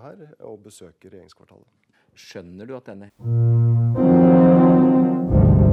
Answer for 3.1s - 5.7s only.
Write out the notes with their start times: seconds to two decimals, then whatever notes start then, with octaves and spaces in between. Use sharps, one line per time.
3.23 A#2
3.97 D#3 F3 F#3 C4
5.30 G#1 D2 G2 C3 F3 G3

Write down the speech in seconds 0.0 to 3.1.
her og besøke regjeringskvartalet. Skjønner du at denne